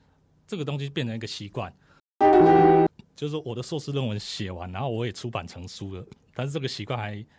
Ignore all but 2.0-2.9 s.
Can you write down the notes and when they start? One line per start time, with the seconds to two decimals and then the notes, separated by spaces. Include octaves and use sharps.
2.21 D#4 G4
2.33 F#4
2.40 E3
2.46 G4
2.58 E3